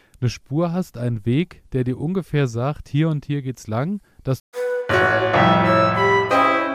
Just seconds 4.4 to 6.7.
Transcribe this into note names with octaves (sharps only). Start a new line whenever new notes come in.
B4
A1 F#4 C#5
C2 F2 A2 E5 G5
C#5 E6
G4 B5
C#4 E4 C5 D#5 G5